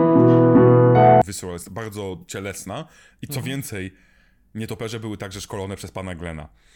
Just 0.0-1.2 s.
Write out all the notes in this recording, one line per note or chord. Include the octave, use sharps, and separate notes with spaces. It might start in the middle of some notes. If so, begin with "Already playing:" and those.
Already playing: E3 B3
B2
B2
A3 F#5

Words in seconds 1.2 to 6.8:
visceral, jest bardzo cielesna i co więcej, nietoperze były także szkolone przez pana Glena.